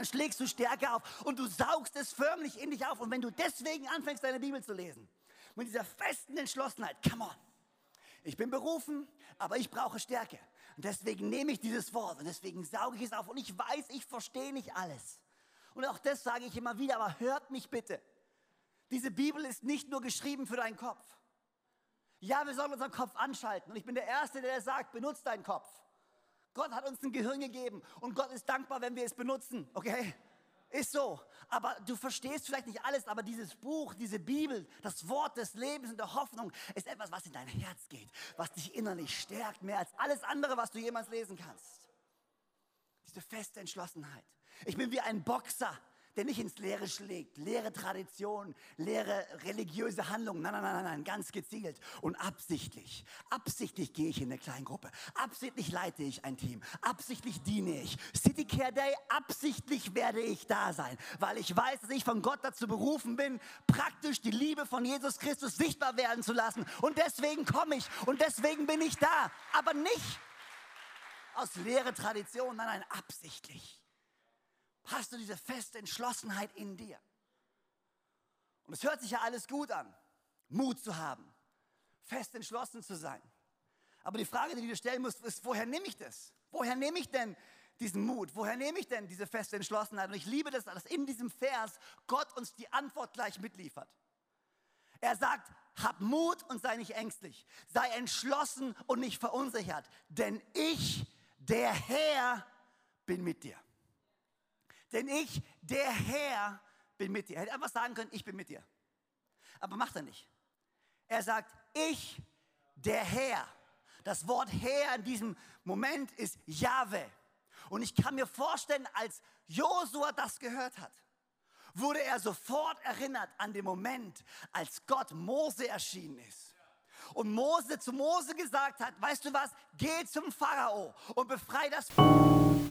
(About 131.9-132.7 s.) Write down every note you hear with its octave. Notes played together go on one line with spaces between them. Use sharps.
A#1 D#3 F#5 C#6 F#7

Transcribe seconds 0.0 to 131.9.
schlägst du Stärke auf und du saugst es förmlich in dich auf. Und wenn du deswegen anfängst, deine Bibel zu lesen, mit dieser festen Entschlossenheit, come on, ich bin berufen, aber ich brauche Stärke. Und deswegen nehme ich dieses Wort und deswegen sauge ich es auf. Und ich weiß, ich verstehe nicht alles. Und auch das sage ich immer wieder, aber hört mich bitte. Diese Bibel ist nicht nur geschrieben für deinen Kopf. Ja, wir sollen unseren Kopf anschalten. Und ich bin der Erste, der sagt, benutzt deinen Kopf. Gott hat uns ein Gehirn gegeben und Gott ist dankbar, wenn wir es benutzen, okay? Ist so. Aber du verstehst vielleicht nicht alles, aber dieses Buch, diese Bibel, das Wort des Lebens und der Hoffnung ist etwas, was in dein Herz geht, was dich innerlich stärkt, mehr als alles andere, was du jemals lesen kannst. Diese feste Entschlossenheit. Ich bin wie ein Boxer, der nicht ins Leere schlägt. Leere Tradition, leere religiöse Handlungen. Nein, nein, nein, nein, ganz gezielt und absichtlich. Absichtlich gehe ich in eine Kleingruppe. Absichtlich leite ich ein Team. Absichtlich diene ich. City Care Day, absichtlich werde ich da sein, weil ich weiß, dass ich von Gott dazu berufen bin, praktisch die Liebe von Jesus Christus sichtbar werden zu lassen. Und deswegen komme ich und deswegen bin ich da. Aber nicht aus leere Tradition, nein, nein, absichtlich hast du diese feste Entschlossenheit in dir. Und es hört sich ja alles gut an, Mut zu haben, fest entschlossen zu sein. Aber die Frage, die du dir stellen musst, ist, woher nehme ich das? Woher nehme ich denn diesen Mut? Woher nehme ich denn diese feste Entschlossenheit? Und ich liebe das, dass in diesem Vers Gott uns die Antwort gleich mitliefert. Er sagt, hab Mut und sei nicht ängstlich. Sei entschlossen und nicht verunsichert. Denn ich, der Herr, bin mit dir. Denn ich, der Herr, bin mit dir. Er hätte einfach sagen können, ich bin mit dir. Aber macht er nicht. Er sagt, ich, der Herr. Das Wort Herr in diesem Moment ist Jahwe. Und ich kann mir vorstellen, als Josua das gehört hat, wurde er sofort erinnert an den Moment, als Gott Mose erschienen ist und Mose zu Mose gesagt hat, weißt du was, geh zum Pharao und befrei das